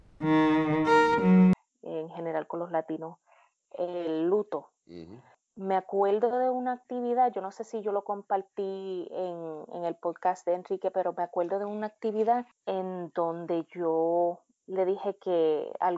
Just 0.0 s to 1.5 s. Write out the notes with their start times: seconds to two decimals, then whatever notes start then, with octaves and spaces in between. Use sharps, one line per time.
0.23 D#3
0.86 A#4
1.22 F#3